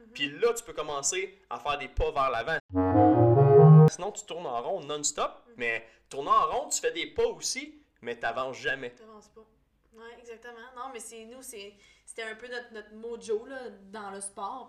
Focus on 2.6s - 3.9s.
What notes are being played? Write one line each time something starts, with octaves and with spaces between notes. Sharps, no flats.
F#2
G#2
A#2
C#3
D#3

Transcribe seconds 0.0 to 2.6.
puis là, tu peux commencer à faire des pas vers l'avant.